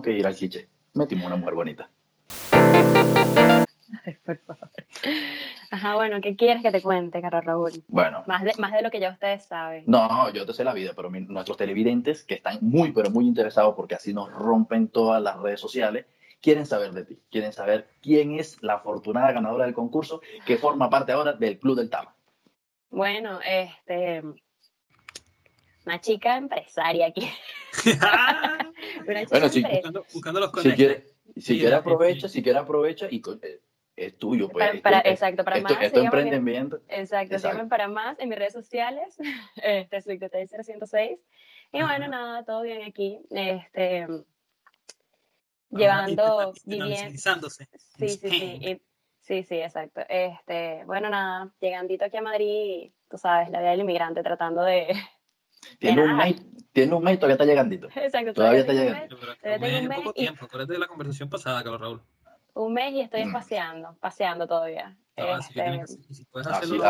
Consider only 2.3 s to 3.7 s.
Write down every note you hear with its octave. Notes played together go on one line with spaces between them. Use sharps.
C3 E3 A3 D4 G4 A#4
F4 A4
G4 A#4
G4 A#4
E3 A#3 D4 A#4 D5
F5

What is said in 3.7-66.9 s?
Ay, por favor. Ajá, bueno, ¿qué quieres que te cuente, Carlos Raúl? Bueno, Más de, más de lo que ya ustedes saben. No, yo te sé la vida, pero mi- nuestros televidentes que están muy, pero muy interesados porque así nos rompen todas las redes sociales, quieren saber de ti, quieren saber quién es la afortunada ganadora del concurso que forma parte ahora del Club del Tama. Bueno, este, una chica empresaria aquí. Una chica Bueno, sí, empresaria. buscando, buscando los Si quiere, si quiere aprovecha, si quiere aprovecha y eh, es tuyo, pues. Para- esto- para- es- exacto, para esto, más, esto síganme- emprendimiento. Exacto, Exacto. para más en mis redes sociales, este, soy 306. Y bueno, Ajá. nada, todo bien aquí, este, Ajá, llevando, viviendo, sí, sí, sí, y- sí, sí, exacto. Este, bueno, nada, llegandito aquí a Madrid, tú sabes, la vida del inmigrante, tratando de, Tiene un mes, tiene un mes y todavía está llegandito. exacto, Todavía está tengo un llegando. mes- Todavía un mes poco y- tiempo, acuérdate de la conversación pasada, Carlos Raúl. un mes y estoy Mm. paseando, paseando todavía. Que Este, si puedes Ah, hacerlo sí, ah.